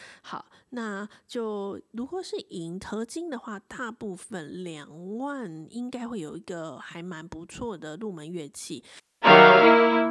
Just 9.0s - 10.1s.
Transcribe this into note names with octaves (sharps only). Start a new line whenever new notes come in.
D#3 F#3 G3 E5 F5 A#5
A#3 E4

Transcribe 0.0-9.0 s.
好，那就如果是银合金的话，大部分两万应该会有一个还蛮不错的入门乐器。